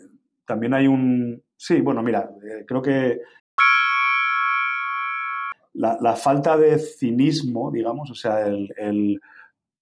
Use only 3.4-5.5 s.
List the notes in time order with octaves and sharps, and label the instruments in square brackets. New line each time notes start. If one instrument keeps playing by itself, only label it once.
[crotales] C#6 E6 F6 G#6 C#7 D7